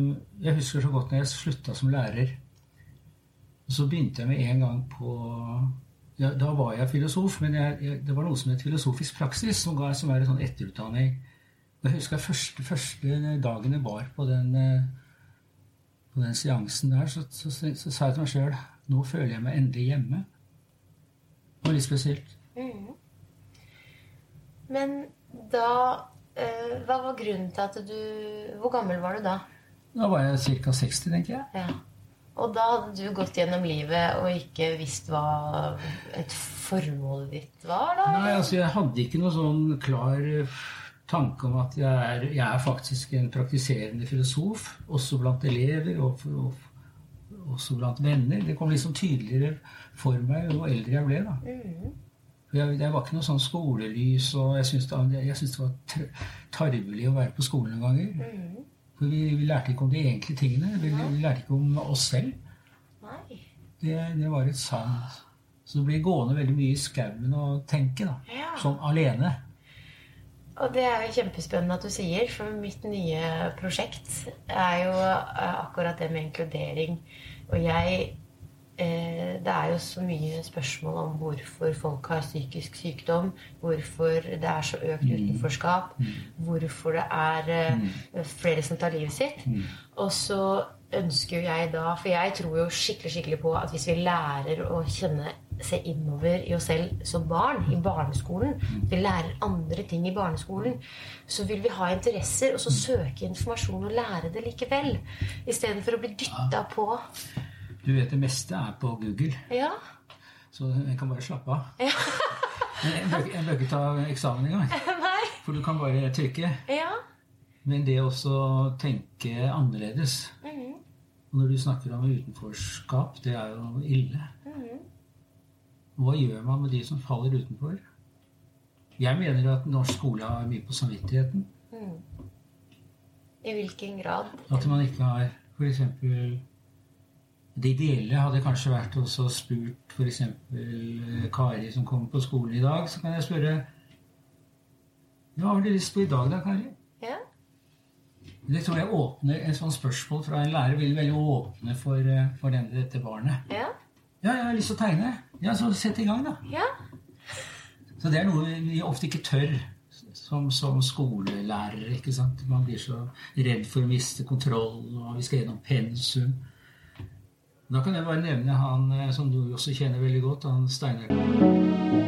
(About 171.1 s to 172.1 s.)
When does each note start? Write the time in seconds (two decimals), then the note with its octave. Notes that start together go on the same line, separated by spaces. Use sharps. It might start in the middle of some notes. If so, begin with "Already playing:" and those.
Already playing: F#2 C#3 G#3 A3 B3
171.40 D#3 F#3 A3 D#4
171.91 A2 E3 D#4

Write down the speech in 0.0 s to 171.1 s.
Jeg husker så godt når jeg slutta som lærer. Så begynte jeg med en gang på ja, Da var jeg filosof, men jeg, jeg, det var noe som het filosofisk praksis, som, ga, som er en sånn etterutdanning. Jeg husker første, første dagen jeg var på den eh, på den seansen der, så, så, så, så sa jeg til meg sjøl nå føler jeg meg endelig hjemme. Det var litt spesielt. Men da eh, Hva var grunnen til at du Hvor gammel var du da? Da var jeg ca. 60, tenker jeg. Ja. Og da hadde du gått gjennom livet og ikke visst hva et formål ditt var? da? Nei, altså Jeg hadde ikke noe sånn klar tanke om at jeg er, jeg er faktisk en praktiserende filosof, også blant elever og, og også blant venner. Det kom liksom tydeligere for meg jo eldre jeg ble. da. For Jeg, det var ikke noe sånn skolelys, og jeg syntes det, det var tarvelig å være på skolen noen ganger. For vi, vi lærte ikke om de egentlige tingene. Vi, vi lærte ikke om oss selv. Nei. Det, det var et sant Så du blir gående veldig mye i skauen og tenke, da. Ja. Sånn alene. Og det er jo kjempespennende at du sier, for mitt nye prosjekt er jo eh, akkurat det med inkludering. Og jeg eh, Det er jo så mye spørsmål om hvorfor folk har psykisk sykdom, hvorfor det er så økt utenforskap, hvorfor det er eh, flere som tar livet sitt. Og så ønsker jo jeg da For jeg tror jo skikkelig skikkelig på at hvis vi lærer å kjenne se innover i oss selv som barn i barneskolen, vi lærer andre ting i barneskolen, så vil vi ha interesser og så søke informasjon og lære det likevel. Istedenfor å bli dytta på. Du vet det meste er på Google, Ja. så jeg kan bare slappe av. Ja. Jeg bør, ikke ta eksamen engang, Nei. for du kan bare trykke. Ja. Men det også tenke annerledes Mhm. Og når du snakker om utenforskap, det er jo ille. Mhm. Hva gjør man med de som faller utenfor? Jeg mener at norsk skole har mye på samvittigheten. Mm. I hvilken grad? At man ikke har f.eks. Det ideelle hadde kanskje vært også spurt f.eks. Kari som kommer på skolen i dag. Så kan jeg spørre Hva har du lyst på i dag, da, Kari? Ja. Det tror jeg åpner Et sånt spørsmål fra en lærer vil veldig åpne for, eh, for denne, dette barnet. Ja. Ja, jeg har lyst til å tegne. Ja, så sett i gang, da. Ja. Så det er noe vi ofte ikke tør som, som skolelærere. ikke sant? Man blir så redd for å miste kontroll, og vi skal gjennom pensum. Da kan jeg bare nevne han eh, som du også kjenner veldig godt, han Steinar